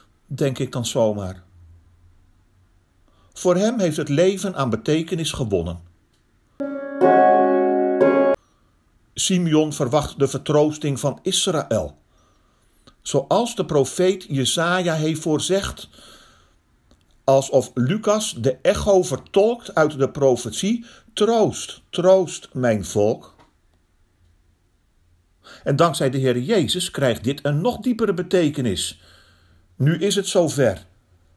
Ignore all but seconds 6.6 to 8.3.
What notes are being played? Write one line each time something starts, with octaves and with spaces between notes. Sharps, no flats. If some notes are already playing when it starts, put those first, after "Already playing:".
Already playing: C#4 D5
G#3 C#4 F#4
C#4 G#4 C#5